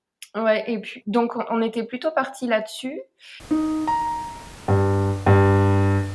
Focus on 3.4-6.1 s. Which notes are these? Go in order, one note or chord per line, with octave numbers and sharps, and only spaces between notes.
D#4
A#5
G2
G2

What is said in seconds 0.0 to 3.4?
ouais, et puis donc on- était plutôt parti là-dessus.